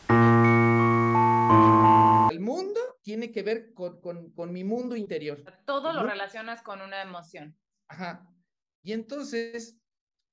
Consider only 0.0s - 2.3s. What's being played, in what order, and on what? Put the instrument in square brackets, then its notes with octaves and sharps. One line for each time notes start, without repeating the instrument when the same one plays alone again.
[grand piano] A#2 [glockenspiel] A#6
[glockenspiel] C#7
C#6
A5
[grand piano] A2 [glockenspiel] C6
[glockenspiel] A5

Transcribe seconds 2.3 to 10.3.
el mundo tiene que ver con, con, con mi mundo interior. Todo lo relacionas con una emoción. Ajá. Y entonces,